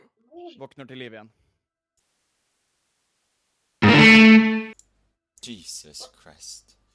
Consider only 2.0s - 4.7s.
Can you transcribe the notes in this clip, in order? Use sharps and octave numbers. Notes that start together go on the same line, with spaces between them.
G#2
A#3
D3
A3